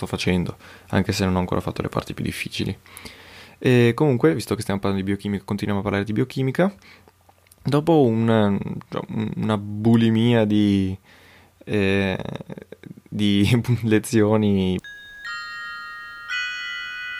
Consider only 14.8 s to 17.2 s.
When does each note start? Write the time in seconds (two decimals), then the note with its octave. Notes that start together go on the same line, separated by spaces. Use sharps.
14.84 G#6
15.25 D#6 F6 A#6
16.29 F6 F#6 B6 D#7 F#7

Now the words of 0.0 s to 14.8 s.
facendo, anche se non ho ancora fatto le parti più difficili. E comunque, visto che stiamo parlando di biochimica, continuiamo a parlare di biochimica. Dopo un, una bulimia di, eh, di lezioni